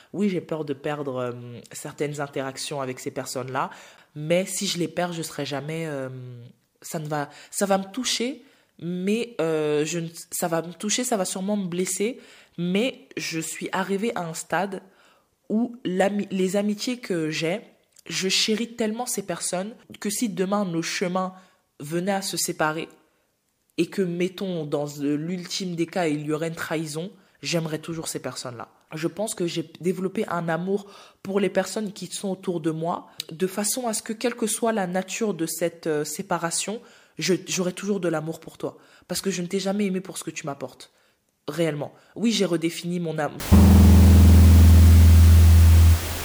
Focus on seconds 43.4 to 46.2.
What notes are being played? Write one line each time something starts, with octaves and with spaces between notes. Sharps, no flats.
E2 F#3 G#3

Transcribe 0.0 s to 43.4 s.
Oui, j'ai peur de perdre euh, certaines interactions avec ces personnes-là, mais si je les perds, je serai jamais euh, ça ne va, ça va me toucher, mais euh, je, ça va me toucher, ça va sûrement me blesser, mais je suis arrivée à un stade où les amitiés que j'ai, je chéris tellement ces personnes que si demain nos chemins venaient à se séparer et que mettons dans l'ultime des cas il y aurait une trahison, j'aimerais toujours ces personnes-là. Je pense que j'ai développé un amour pour les personnes qui sont autour de moi, de façon à ce que, quelle que soit la nature de cette euh, séparation, j'aurai toujours de l'amour pour toi. Parce que je ne t'ai jamais aimé pour ce que tu m'apportes réellement. Oui, j'ai redéfini mon âme.